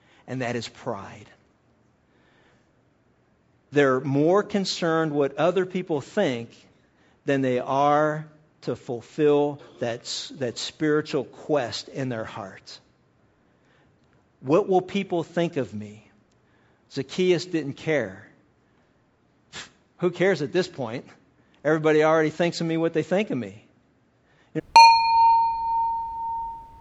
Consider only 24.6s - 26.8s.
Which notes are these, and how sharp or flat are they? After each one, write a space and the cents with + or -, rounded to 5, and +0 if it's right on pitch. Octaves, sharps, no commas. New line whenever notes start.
A#5 -30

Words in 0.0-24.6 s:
and that is pride. They're more concerned what other people think than they are to fulfill that, that spiritual quest in their hearts. What will people think of me? Zacchaeus didn't care. Who cares at this point? Everybody already thinks of me what they think of me. You